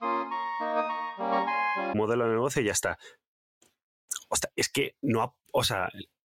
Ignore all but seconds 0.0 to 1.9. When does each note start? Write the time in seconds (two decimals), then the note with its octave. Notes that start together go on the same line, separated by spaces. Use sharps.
0.01 A#3 C#4 F4 C6 D#6
0.31 A#5 C#6
0.60 A#3 D#4
0.76 D#6
0.89 A#5 C#6
1.18 G3 A#3 C#4
1.32 A#5 C#6
1.47 G#5 C6
1.76 G3 C#4 F4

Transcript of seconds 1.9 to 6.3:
modelo de negocio y ya está. Ostras, es que no o sea,